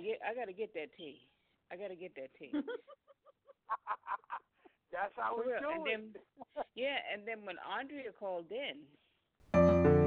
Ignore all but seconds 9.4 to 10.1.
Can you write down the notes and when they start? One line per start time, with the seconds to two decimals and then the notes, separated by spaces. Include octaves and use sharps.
9.54 F2 D5
9.69 F2
9.85 D3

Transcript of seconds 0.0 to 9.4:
get, I gotta get that tea. I gotta get that tea." That's how we do it. yeah, and then when Andrea called in,